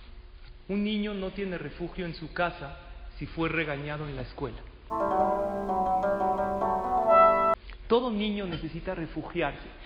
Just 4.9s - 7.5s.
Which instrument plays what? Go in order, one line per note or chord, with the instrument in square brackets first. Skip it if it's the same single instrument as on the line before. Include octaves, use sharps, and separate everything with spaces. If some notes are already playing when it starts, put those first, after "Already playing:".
Already playing: [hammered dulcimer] A3 C4 E4
G3
F#3
G3
F#3
F#3
G3
F#3
G3
F#3 A3
B3
A3
[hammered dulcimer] G3 B3 [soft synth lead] E5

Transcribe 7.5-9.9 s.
Todo niño necesita refugiarse,